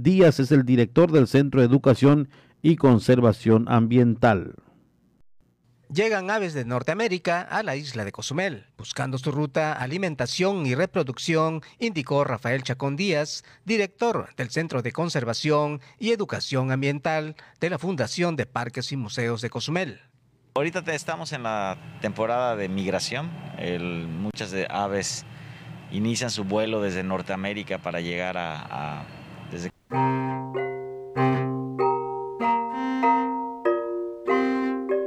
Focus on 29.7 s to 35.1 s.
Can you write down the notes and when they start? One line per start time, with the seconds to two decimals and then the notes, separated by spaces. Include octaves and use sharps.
29.92 C3 A#4 G5 A#5
30.54 G4 C5 F5
31.16 C3 A#4 G5 C6
31.79 G4 A#4 G5 A#5
32.40 A#3 A#4 F5 A#5
32.72 C4
33.03 A#4 F5 A#5
33.65 F4 A#4 D5
34.27 C4 G4 A#4 F5 C6
34.89 G4 D5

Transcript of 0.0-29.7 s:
Díaz, es el director del Centro de Educación y Conservación Ambiental. Llegan aves de Norteamérica a la isla de Cozumel, buscando su ruta, alimentación y reproducción, indicó Rafael Chacón Díaz, director del Centro de Conservación y Educación Ambiental de la Fundación de Parques y Museos de Cozumel. Ahorita estamos en la temporada de migración. muchas de aves inician su vuelo desde Norteamérica para llegar a desde